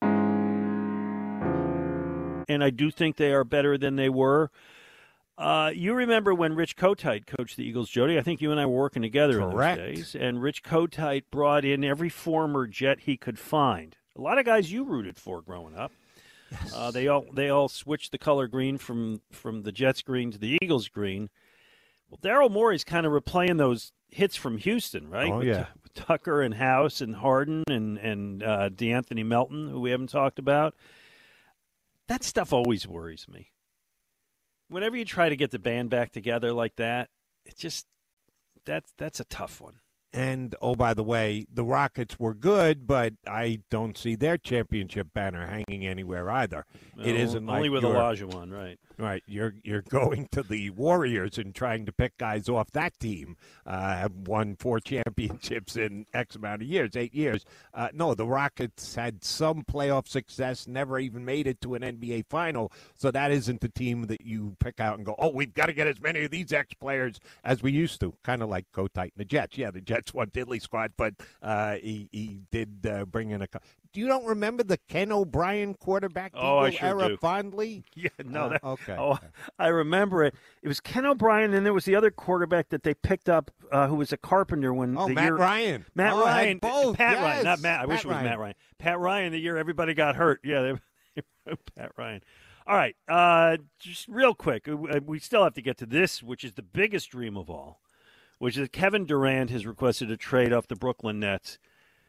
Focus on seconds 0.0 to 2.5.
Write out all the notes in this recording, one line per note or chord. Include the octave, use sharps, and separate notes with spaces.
G#2 E3 G#3 C#4
E2 C#3 F3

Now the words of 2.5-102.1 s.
and I do think they are better than they were. Uh, you remember when Rich Kotite coached the Eagles, Jody? I think you and I were working together Correct. in those days. And Rich Kotite brought in every former Jet he could find. A lot of guys you rooted for growing up. Uh, they all they all switched the color green from from the Jets green to the Eagles green. Well, Daryl Morey's kind of replaying those hits from Houston, right? Oh, with, yeah. with Tucker and House and Harden and and uh, De'Anthony Melton, who we haven't talked about. That stuff always worries me. Whenever you try to get the band back together like that, it just that's that's a tough one. And oh, by the way, the Rockets were good, but I don't see their championship banner hanging anywhere either. it No, isn't only like with you're- Olajuwon, right? Right, you're you're going to the Warriors and trying to pick guys off that team. Uh, have won four championships in X amount of years, eight years. Uh, no, the Rockets had some playoff success, never even made it to an NBA final. So that isn't the team that you pick out and go, oh, we've got to get as many of these ex players as we used to. Kind of like Kotite and the Jets. Yeah, the Jets won diddly squad, but uh, he he did uh, bring in a. Do you don't remember the Ken O'Brien quarterback Oh, I sure era do. fondly? Yeah, no, Uh, that, okay. Oh, I remember it. It was Ken O'Brien, and there was the other quarterback that they picked up, uh, who was a carpenter when Oh, the Matt year Ryan. Matt Oh, Ryan, both, Pat yes. Ryan, not Matt. I wish Pat it was Ryan. Matt Ryan. Pat Ryan, the year everybody got hurt. Yeah, they, Pat Ryan. All right, uh, just real quick, uh, we still have to get to this, which is the biggest dream of all, which is Kevin Durant has requested a trade off the Brooklyn Nets.